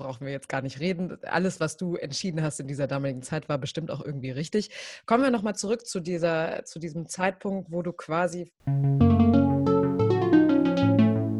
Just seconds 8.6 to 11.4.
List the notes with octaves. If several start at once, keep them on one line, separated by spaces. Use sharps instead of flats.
C#3
C#3
F#2 A#3
A3
F#2 A#3
C#3 C#4
C#3
F#3 A4
C#3
A2 A4
F#4
F3
F4
F3 D#4
F3 C#4
F3 C#4
C#4
A2
A2 A3
A2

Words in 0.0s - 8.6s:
brauchen wir jetzt gar nicht reden. Alles, was du entschieden hast in dieser damaligen Zeit, war bestimmt auch irgendwie richtig. Kommen wir nochmal zurück zu, dieser, zu diesem Zeitpunkt, wo du quasi